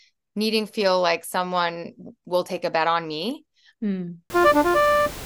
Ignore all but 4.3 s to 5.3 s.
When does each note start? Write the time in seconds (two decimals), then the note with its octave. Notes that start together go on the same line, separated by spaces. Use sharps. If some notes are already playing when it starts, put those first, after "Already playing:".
4.34 F4
4.44 D5
4.54 D4
4.64 F4
4.74 D5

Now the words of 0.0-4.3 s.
needing feel like someone will take a bet on me. Mm.